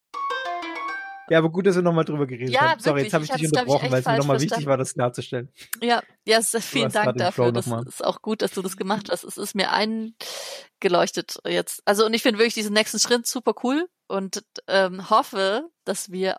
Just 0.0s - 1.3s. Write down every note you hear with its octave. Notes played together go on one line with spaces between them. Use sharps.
C#6
C5
F4
E4
C#6
G5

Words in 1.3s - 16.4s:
ja, aber gut, dass wir nochmal drüber geredet ja, haben. Sorry, wirklich. jetzt habe ich, dich unterbrochen, weil es mir nochmal wichtig war, das klarzustellen. Ja, ja, vielen Dank dafür. Das ist auch gut, dass du das gemacht hast. Es ist mir eingeleuchtet jetzt. Also, und ich finde wirklich diesen nächsten Schritt super cool und ähm, hoffe, dass wir